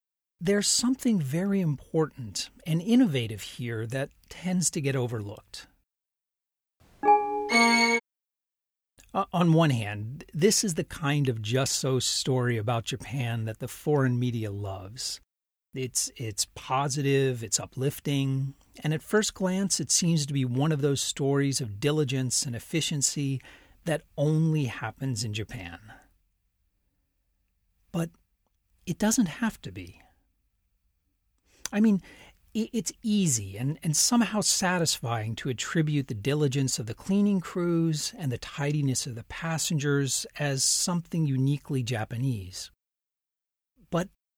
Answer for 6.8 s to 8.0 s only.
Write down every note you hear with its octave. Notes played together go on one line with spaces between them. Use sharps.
D4 G#4 G#5
A#3 C#7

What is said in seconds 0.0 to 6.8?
there's something very important and innovative here that tends to get overlooked.